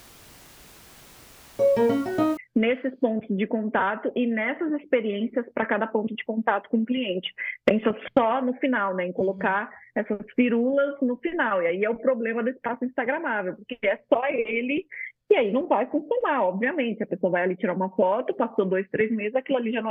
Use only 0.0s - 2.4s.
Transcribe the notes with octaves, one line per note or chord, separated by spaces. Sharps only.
C#5
A#3
C#4
F#4
D#4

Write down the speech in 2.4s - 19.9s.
nesses pontos de contato e nessas experiências para cada ponto de contato com o cliente. Pensa só no final, né, em colocar essas firulas no final. E aí é o problema do espaço instagramável, porque é só ele e aí não vai funcionar, obviamente. A pessoa vai ali tirar uma foto, passou dois, três meses, aquilo ali já não